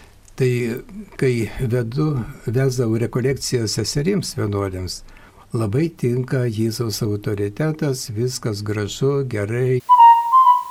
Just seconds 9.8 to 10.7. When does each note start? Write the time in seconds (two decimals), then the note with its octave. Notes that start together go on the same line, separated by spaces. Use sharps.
9.89 B5
9.98 A#5
10.32 C6
10.45 B5